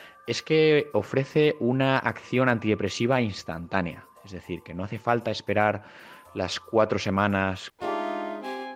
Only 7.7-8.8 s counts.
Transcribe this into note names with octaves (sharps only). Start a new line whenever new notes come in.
G#3 D4 D#4 F4 G4 E5
C4 G4 G#5